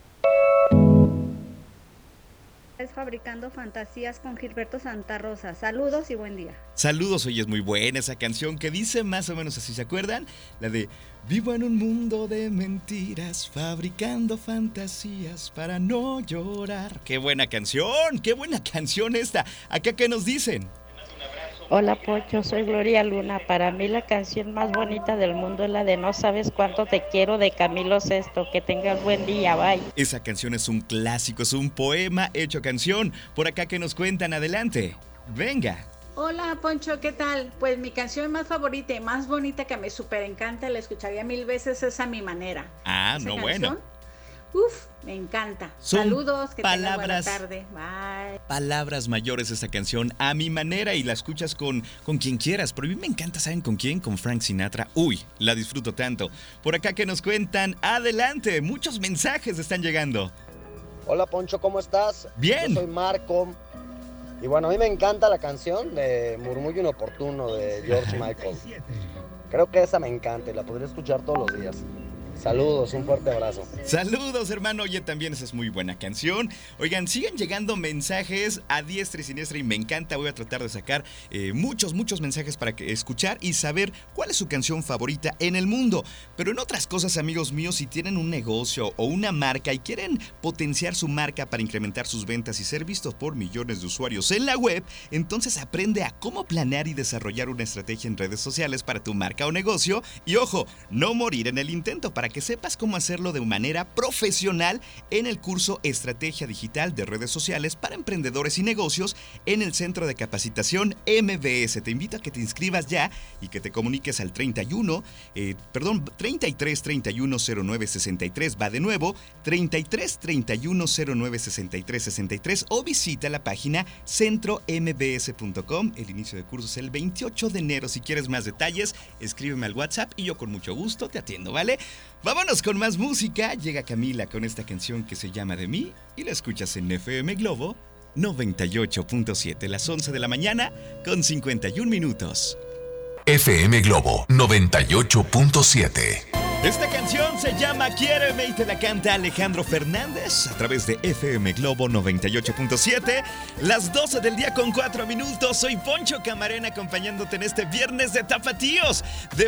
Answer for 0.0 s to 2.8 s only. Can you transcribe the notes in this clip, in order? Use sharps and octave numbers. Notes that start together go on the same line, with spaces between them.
C#5 E5
F#2 D#3 G#3 B3